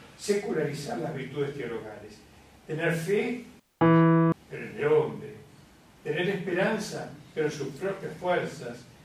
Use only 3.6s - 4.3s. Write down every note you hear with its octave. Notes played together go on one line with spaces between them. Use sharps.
E3